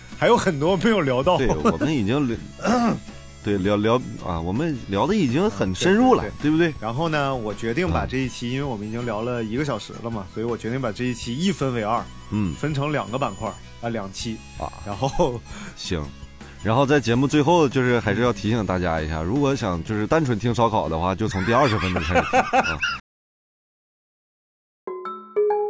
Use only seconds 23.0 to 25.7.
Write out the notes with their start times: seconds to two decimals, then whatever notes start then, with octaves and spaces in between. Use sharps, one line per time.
24.87 F#4
25.05 E6
25.36 G#4
25.50 G#5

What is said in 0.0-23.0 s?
还有很多没有聊到。对，我们已经聊，对聊聊啊，我们聊的已经很深入了对，对不对？然后呢，我决定把嗯这一期，因为我们已经聊了一个小时了嘛，所以我决定把这一期一分为二，嗯分成两个板块啊，两期，啊，然后行。然后在节目最后，就是还是要提醒大家一下，如果想就是单纯听烧烤的话，就从第二十分钟开始听啊。